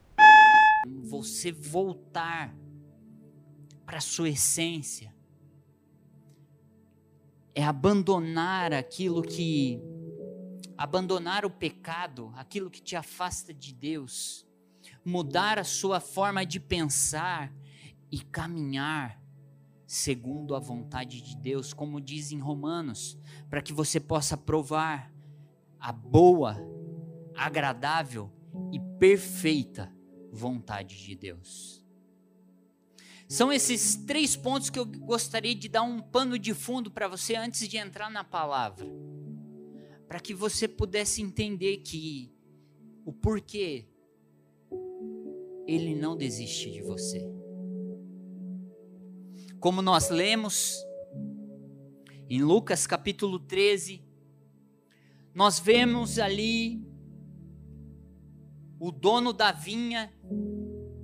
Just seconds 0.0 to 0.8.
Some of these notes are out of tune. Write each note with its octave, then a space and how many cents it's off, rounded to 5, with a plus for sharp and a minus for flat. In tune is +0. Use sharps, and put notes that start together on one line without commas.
A5 -40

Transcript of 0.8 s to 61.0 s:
você voltar para a sua essência. É abandonar aquilo que abandonar o pecado, aquilo que te afasta de Deus mudar a sua forma de pensar e caminhar segundo a vontade de Deus, como diz em Romanos, para que você possa provar a boa, agradável e perfeita vontade de Deus. São esses três pontos que eu gostaria de dar um pano de fundo para você antes de entrar na palavra, para que você pudesse entender que o porquê ele não desiste de você. Como nós lemos em Lucas capítulo 13, nós vemos ali o dono da vinha,